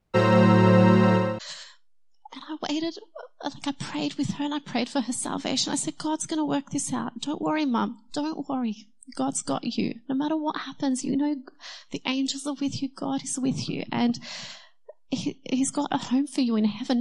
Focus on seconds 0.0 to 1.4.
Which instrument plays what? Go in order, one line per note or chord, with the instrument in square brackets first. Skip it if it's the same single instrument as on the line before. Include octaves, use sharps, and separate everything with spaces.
[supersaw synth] A2 F#3 C5 A#5 E6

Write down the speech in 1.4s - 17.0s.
And I waited, like I prayed with her and I prayed for her salvation. I said, God's going to work this out. Don't worry, mum. Don't worry. God's got you. No matter what happens, you know, the angels are with you. God is with you. And he, He's got a home for you in heaven.